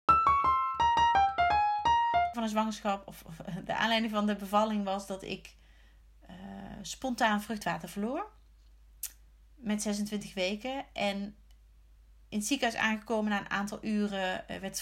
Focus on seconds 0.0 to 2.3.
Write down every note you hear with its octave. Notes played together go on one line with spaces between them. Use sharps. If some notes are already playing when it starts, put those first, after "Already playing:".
E6
C#6
C6
A#5
A#5
G5
F5
G#5
A#5
F5